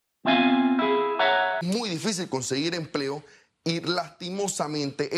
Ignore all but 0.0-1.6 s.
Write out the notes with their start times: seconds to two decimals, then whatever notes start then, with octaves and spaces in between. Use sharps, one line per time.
0.25 B3 C4 F4 E5 F5 G#5
0.79 E4 G#4
1.19 C#5 E5 F#5 A#5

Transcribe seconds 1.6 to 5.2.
muy difícil conseguir empleo y lastimosamente